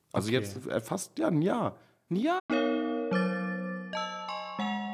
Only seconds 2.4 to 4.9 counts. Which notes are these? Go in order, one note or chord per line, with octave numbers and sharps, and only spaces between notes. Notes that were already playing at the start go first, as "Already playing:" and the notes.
B3 D#4 A#4 C#5 F5
F#3 C5 D6 A6
D#5 A5 E6
G#5 C6 C#6
G#3 F#5 G#5 F7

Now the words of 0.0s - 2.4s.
Also Okay. jetzt äh, fast ja ein Jahr. Ein Jahr.